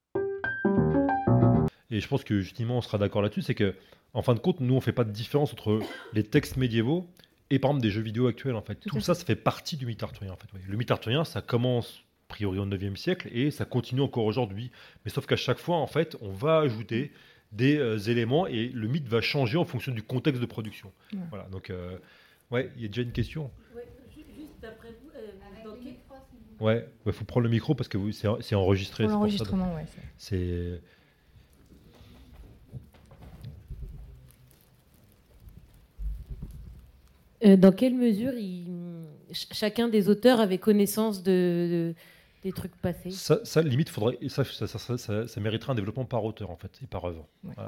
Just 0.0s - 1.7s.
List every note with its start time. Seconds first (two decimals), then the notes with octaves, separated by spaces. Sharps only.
0.15 G4
0.44 G6
0.65 G3
0.77 D#2
0.94 C#4
1.09 G5
1.27 B1
1.42 B1
1.54 D#2